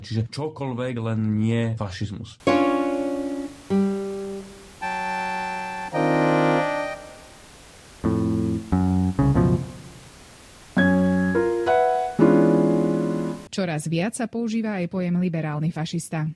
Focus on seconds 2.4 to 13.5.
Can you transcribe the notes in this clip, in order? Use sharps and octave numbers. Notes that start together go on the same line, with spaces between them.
C#4 D4 F4 C#5
G3
F#3 G5 A5
D#3 C4 D4 F4 A#4 D#5 G5
F2 A2
F#2
C2 C#3
C#2 F#2 B2 F3
F#2 C#4 G#6
F4 A#4
B4 E5 F#5
E3 G#3 B3 C#4 D4 F4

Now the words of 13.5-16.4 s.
Čoraz viac sa používa aj pojem liberálny fašista.